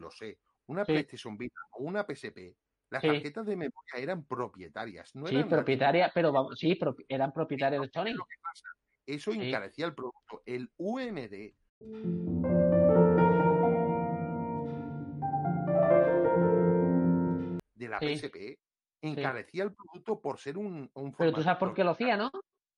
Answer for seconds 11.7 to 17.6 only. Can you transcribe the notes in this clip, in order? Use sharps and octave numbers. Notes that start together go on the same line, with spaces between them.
A3
F3
E2
C5
F3 D5
E2 D5
A4
F3 A#4
E3 A#4
E3 A#4
A#3 F5
E3
E3
A#3
D3
D3
D3
D3 G5
G5
F3 F5
E4 D5
E5
D5
F4 C5
A#4
F4
A#4
F3
A4
F3
C4
F3
F3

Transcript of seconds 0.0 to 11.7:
lo sé, una Sí. PlayStation Vita o una PSP, las tarjetas de memoria eran propietarias, no Sí, eran propietaria, pero vamos, sí, pro- eran propietarios de Sony. Eso encarecía el producto. El UMD